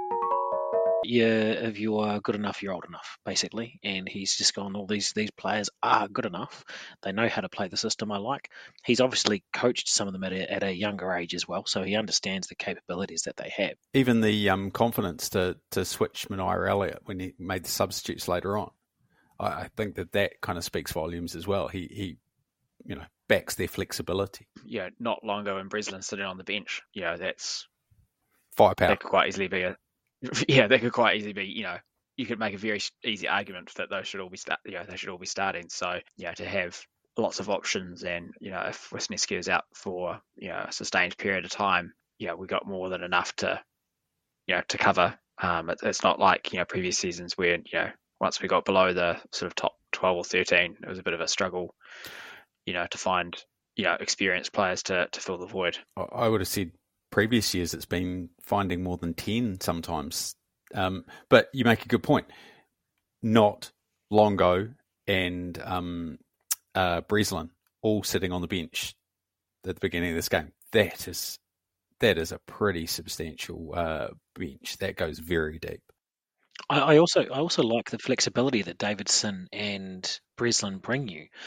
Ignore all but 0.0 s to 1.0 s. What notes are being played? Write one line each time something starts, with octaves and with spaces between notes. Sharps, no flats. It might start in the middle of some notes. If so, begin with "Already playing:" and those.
Already playing: F#4 G#5
A#4 A#5
C#6
C#5 B5
C#5 D#5
A#4 E5
E5